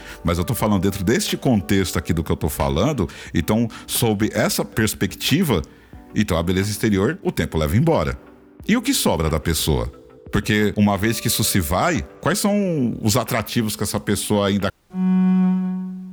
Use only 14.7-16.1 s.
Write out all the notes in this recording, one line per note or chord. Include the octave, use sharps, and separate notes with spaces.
F#3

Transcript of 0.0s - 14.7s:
mas eu tô falando dentro deste contexto aqui do que eu tô falando, então, sob essa perspectiva, então a beleza exterior o tempo leva embora. E o que sobra da pessoa? Porque uma vez que isso se vai, quais são os atrativos que essa pessoa ainda